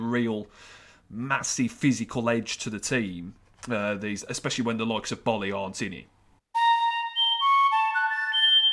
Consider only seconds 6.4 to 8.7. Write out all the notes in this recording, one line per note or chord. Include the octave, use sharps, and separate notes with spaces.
A#5
G7
C#6
A5
F#6
A6
G7